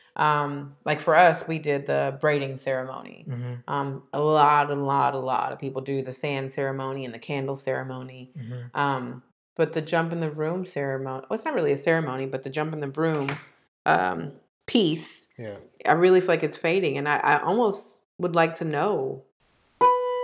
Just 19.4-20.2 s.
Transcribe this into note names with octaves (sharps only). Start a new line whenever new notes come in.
B4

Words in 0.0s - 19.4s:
um, like for us. We did the braiding ceremony. Mhm. Um, a lot, a lot, a lot of people do the sand ceremony and the candle ceremony. Mhm. Um, but the jump in the broom ceremony, well, it's not really a ceremony, but the jump in the broom um, piece, yeah I really feel like it's fading. And I, I almost would like to know